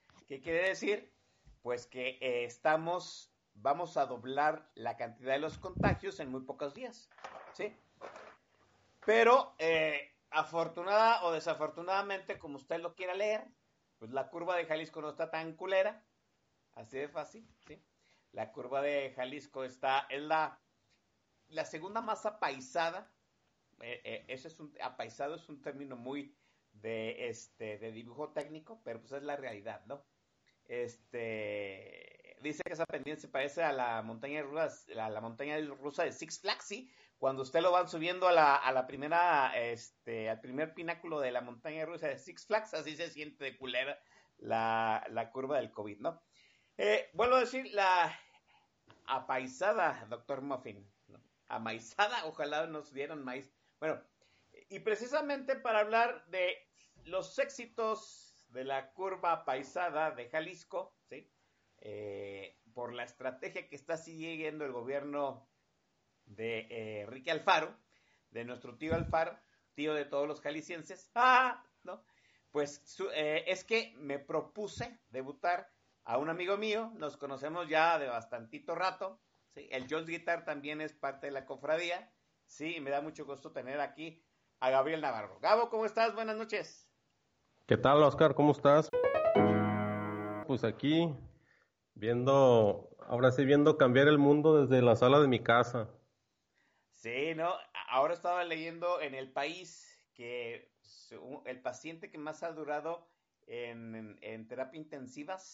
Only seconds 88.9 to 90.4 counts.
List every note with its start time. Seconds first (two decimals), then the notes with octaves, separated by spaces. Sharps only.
88.93 B4
89.04 C#5
89.14 D#5
89.25 E5
89.35 G#2 E3 G#3 B3 F#5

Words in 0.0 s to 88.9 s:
¿Qué quiere decir? Pues que eh, estamos, vamos a doblar la cantidad de los contagios en muy pocos días, ¿sí? Pero eh, afortunada o desafortunadamente, como usted lo quiera leer, pues la curva de Jalisco no está tan culera, Así de fácil, ¿sí? La curva de Jalisco está, es la, la segunda más apaisada. Eh, eh, ese es un, apaisado es un término muy de, este, de dibujo técnico, pero pues es la realidad, ¿no? Este, dice que esa pendiente se parece a la montaña rusa, a la montaña rusa de Six Flags, ¿sí? Cuando usted lo van subiendo a la, a la primera, este, al primer pináculo de la montaña rusa de Six Flags, así se siente de culera la, la curva del COVID, ¿no? Eh, vuelvo a decir, la apaisada, doctor Muffin. Amaizada, ojalá nos dieran maíz. Bueno, y precisamente para hablar de los éxitos de la curva paisada de Jalisco, ¿sí? Eh, por la estrategia que está siguiendo el gobierno de eh, Enrique Alfaro, de nuestro tío Alfaro, tío de todos los jaliscienses, ¡ah! ¿no? Pues eh, es que me propuse debutar a un amigo mío, nos conocemos ya de bastantito rato, ¿sí? el Jones Guitar también es parte de la cofradía, sí, me da mucho gusto tener aquí a Gabriel Navarro. Gabo, ¿cómo estás? Buenas noches. ¿Qué tal, Oscar? ¿Cómo estás?